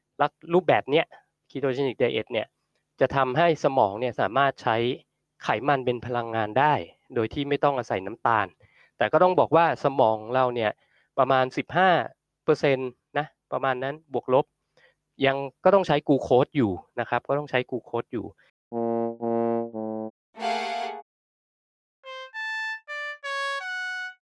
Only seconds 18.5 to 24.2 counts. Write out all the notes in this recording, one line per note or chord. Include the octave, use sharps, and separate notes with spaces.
A#2
A#2
A2
A3 A#3 G4 G#4 F5 F#5
C5
A5
D5
C#5
F#5